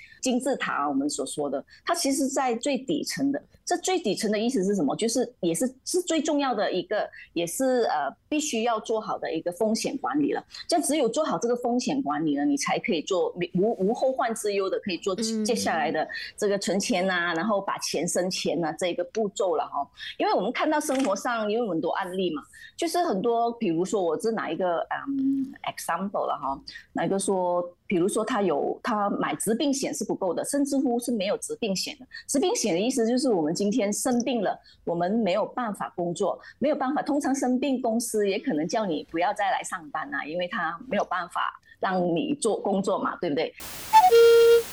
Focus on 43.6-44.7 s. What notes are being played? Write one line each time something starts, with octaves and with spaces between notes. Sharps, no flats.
A5
F#5
A#4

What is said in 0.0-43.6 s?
金字塔，我们所说的，它其实在最底层的。这最底层的意思是什么？就是也是是最重要的一个，也是呃必须要做好的一个风险管理了。这样只有做好这个风险管理了，你才可以做无无后患之忧的，可以做接下来的这个存钱啊，然后把钱生钱啊这个步骤了哈。因为我们看到生活上有很多案例嘛。就是很多，比如说我是哪一个 嗯 example 了哈，哪一个说，比如说他有他买疾病险是不够的，甚至乎是没有疾病险的。疾病险的意思就是我们今天生病了，我们没有办法工作，没有办法，通常生病公司也可能叫你不要再来上班啊，因为他没有办法。让你做工作嘛，对不对？